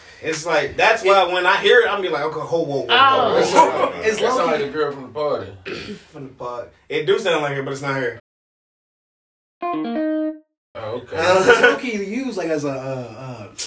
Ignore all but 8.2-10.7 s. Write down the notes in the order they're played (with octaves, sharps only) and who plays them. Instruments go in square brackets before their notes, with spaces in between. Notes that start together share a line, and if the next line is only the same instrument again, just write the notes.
[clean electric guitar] F4
D#3
A#3
D#4